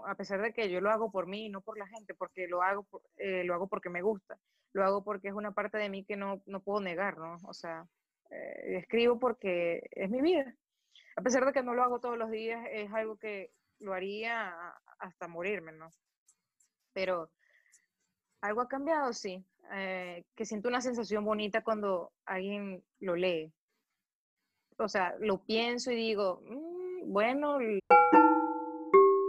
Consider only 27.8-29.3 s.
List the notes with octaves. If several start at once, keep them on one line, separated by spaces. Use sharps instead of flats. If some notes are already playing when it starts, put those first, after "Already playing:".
B4 G#5
D#4 E4 B4 A5
G4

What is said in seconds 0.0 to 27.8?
A pesar de que yo lo hago por mí, no por la gente, porque lo hago, eh, lo hago porque me gusta, lo hago porque es una parte de mí que no, no puedo negar, ¿no? O sea, eh, escribo porque es mi vida. A pesar de que no lo hago todos los días, es algo que lo haría hasta morirme, ¿no? Pero algo ha cambiado, sí. Eh, que siento una sensación bonita cuando alguien lo lee. O sea, lo pienso y digo, mm, bueno,